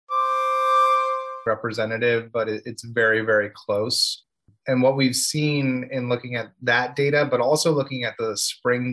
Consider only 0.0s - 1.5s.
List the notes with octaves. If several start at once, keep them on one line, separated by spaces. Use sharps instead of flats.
C5 D6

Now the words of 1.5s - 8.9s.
representative, but it's very, very close and what we've seen in looking at that data, but also looking at the spring